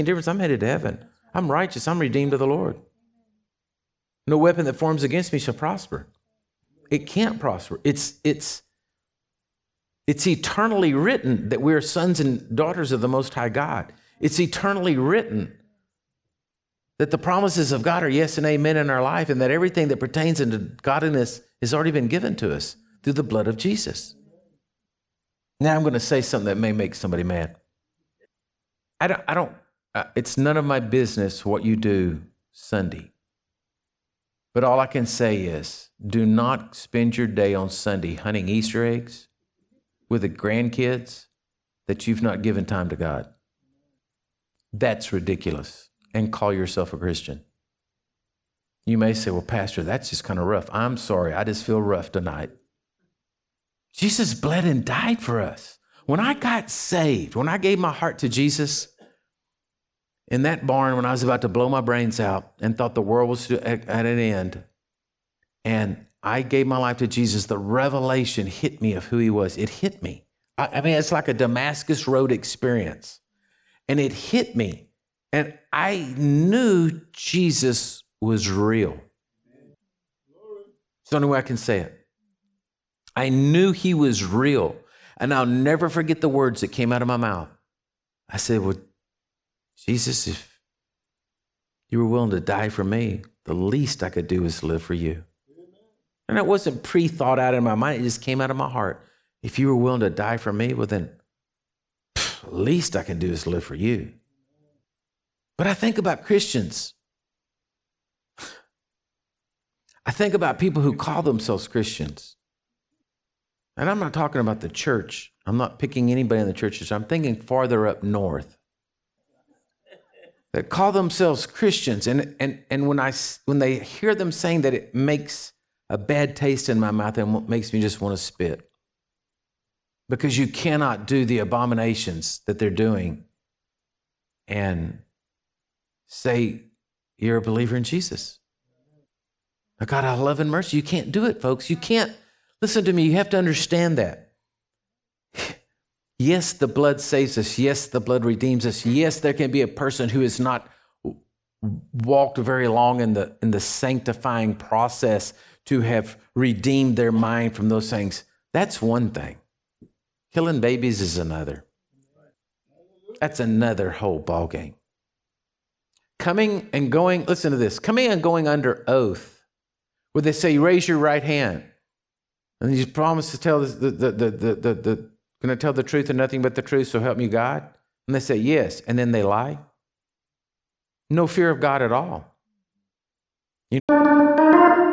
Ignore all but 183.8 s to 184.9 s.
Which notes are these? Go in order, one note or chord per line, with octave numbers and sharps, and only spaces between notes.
D4
D4
D#4
F4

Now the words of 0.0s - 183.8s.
difference. I'm headed to heaven. I'm righteous. I'm redeemed of the Lord. No weapon that forms against me shall prosper. It can't prosper. It's, it's, it's eternally written that we are sons and daughters of the Most High God. It's eternally written that the promises of God are yes and amen in our life, and that everything that pertains into godliness has already been given to us through the blood of Jesus. Now I'm going to say something that may make somebody mad. I don't, I don't uh, it's none of my business what you do Sunday. But all I can say is do not spend your day on Sunday hunting Easter eggs with the grandkids that you've not given time to God. That's ridiculous. And call yourself a Christian. You may say, well, Pastor, that's just kind of rough. I'm sorry. I just feel rough tonight. Jesus bled and died for us. When I got saved, when I gave my heart to Jesus in that barn when I was about to blow my brains out and thought the world was at an end, and I gave my life to Jesus, the revelation hit me of who he was. It hit me. I, I mean, it's like a Damascus Road experience. And it hit me. And I knew Jesus was real. It's the only way I can say it. I knew he was real. And I'll never forget the words that came out of my mouth. I said, Well, Jesus, if you were willing to die for me, the least I could do is live for you. And it wasn't pre thought out in my mind, it just came out of my heart. If you were willing to die for me, well, then pff, least I can do is live for you. But I think about Christians. I think about people who call themselves Christians. And I'm not talking about the church. I'm not picking anybody in the churches. I'm thinking farther up north that call themselves Christians. And, and, and when, I, when they hear them saying that, it makes a bad taste in my mouth and makes me just want to spit. Because you cannot do the abominations that they're doing and say you're a believer in Jesus. Oh, God, I love and mercy. You can't do it, folks. You can't. Listen to me. You have to understand that. Yes, the blood saves us. Yes, the blood redeems us. Yes, there can be a person who has not walked very long in the, in the sanctifying process to have redeemed their mind from those things. That's one thing. Killing babies is another. That's another whole ballgame. Coming and going, listen to this coming and going under oath, where they say, raise your right hand. And you promise to tell the, the, the, the, the, the Going to tell the truth and nothing but the truth, so help me God? And they say, Yes. And then they lie. No fear of God at all. You